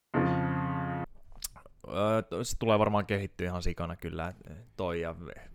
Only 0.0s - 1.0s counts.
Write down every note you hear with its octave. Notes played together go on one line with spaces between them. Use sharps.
F2 C#3 F3